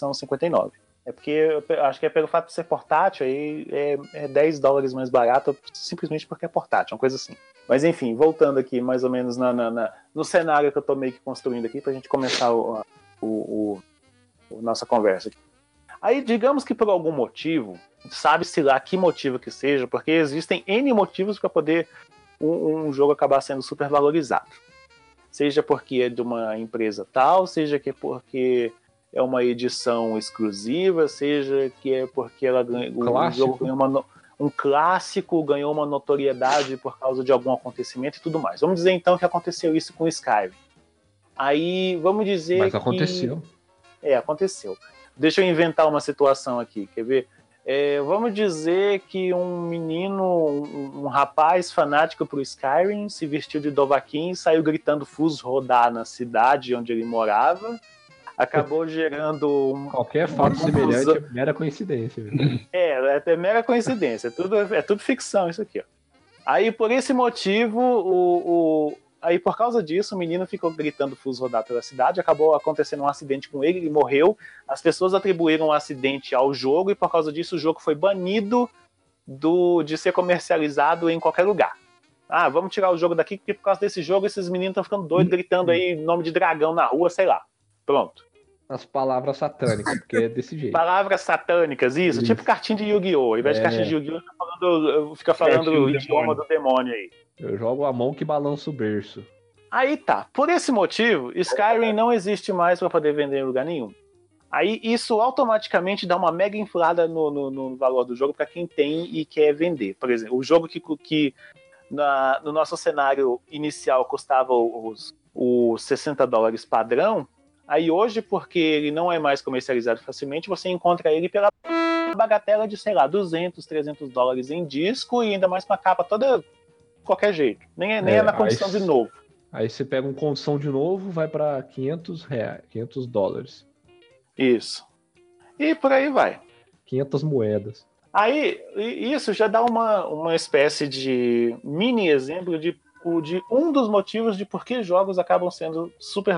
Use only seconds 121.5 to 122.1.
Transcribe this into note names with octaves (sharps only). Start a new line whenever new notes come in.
E4